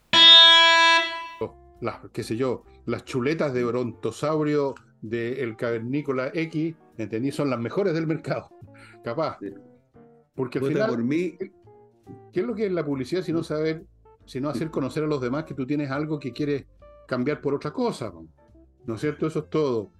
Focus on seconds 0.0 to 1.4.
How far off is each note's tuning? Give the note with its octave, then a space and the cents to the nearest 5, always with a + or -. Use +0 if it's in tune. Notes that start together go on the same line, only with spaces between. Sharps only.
E4 +10